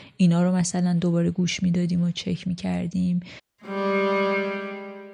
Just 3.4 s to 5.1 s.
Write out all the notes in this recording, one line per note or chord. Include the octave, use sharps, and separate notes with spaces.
G3 G#3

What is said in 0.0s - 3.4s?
اینا رو مثلا دوباره گوش می‌دادیم و چک می‌کردیم.